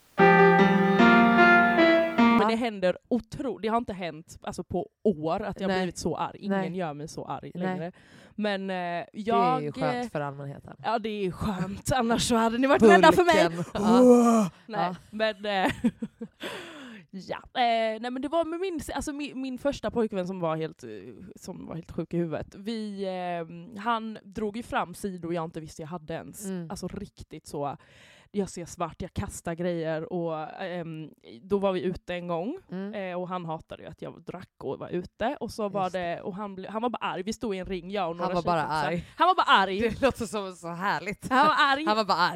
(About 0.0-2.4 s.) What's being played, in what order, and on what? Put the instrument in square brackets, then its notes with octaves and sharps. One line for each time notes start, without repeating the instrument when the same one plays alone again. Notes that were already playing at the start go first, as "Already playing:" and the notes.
[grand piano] F3 [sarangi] G4
[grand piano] G3
[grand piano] A#3 [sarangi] F4
[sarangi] F4
E4
[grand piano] A#3